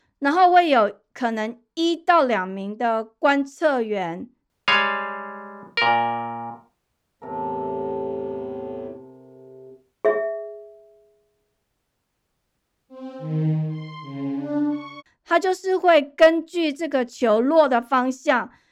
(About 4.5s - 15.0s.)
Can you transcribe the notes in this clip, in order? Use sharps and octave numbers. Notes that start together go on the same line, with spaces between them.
G3 G#3 C#5 F5 G#5
A#2 A#4
E2 A2 C3 A4 A#4
G#4 E5
C4
D#3
C6
C#3
D4
C#6